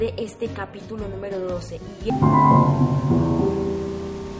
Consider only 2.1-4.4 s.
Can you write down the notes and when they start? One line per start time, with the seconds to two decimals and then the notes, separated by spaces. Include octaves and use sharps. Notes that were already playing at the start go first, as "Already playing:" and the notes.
Already playing: D2 C3 G5
2.22 D2 C6
2.33 B5
2.44 C6
2.51 F#1
2.80 B2
3.10 E2
3.39 G3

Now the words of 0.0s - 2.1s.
de este capítulo número 12 y